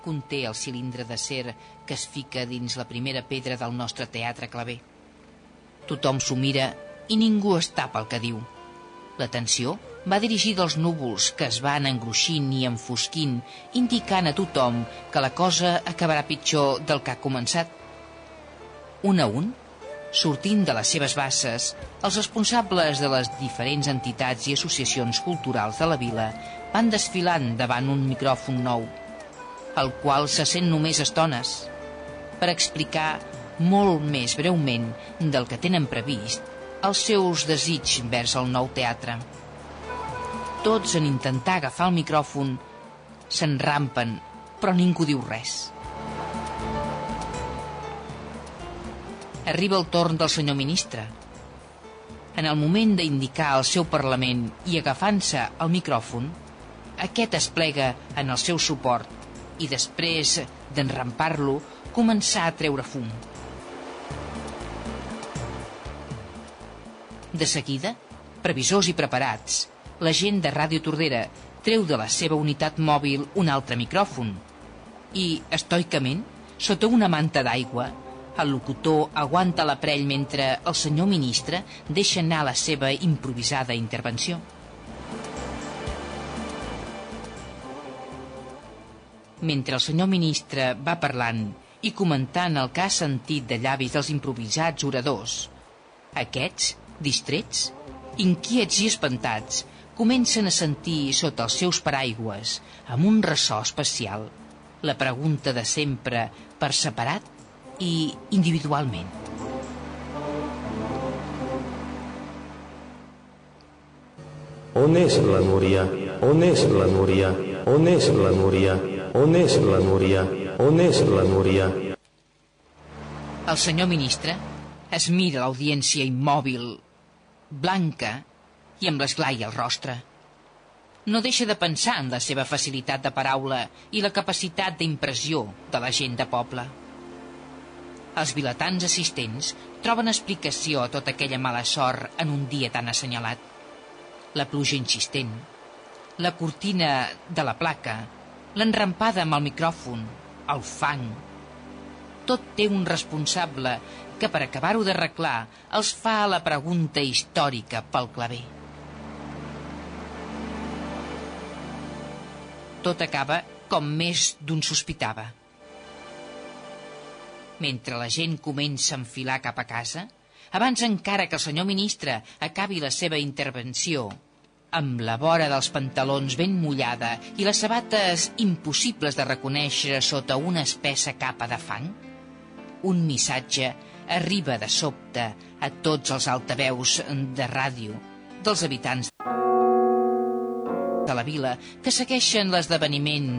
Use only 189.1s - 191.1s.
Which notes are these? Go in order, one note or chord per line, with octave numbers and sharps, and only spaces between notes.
G#4
B2 A#3 F#4
G#4
F#2 F3 A#3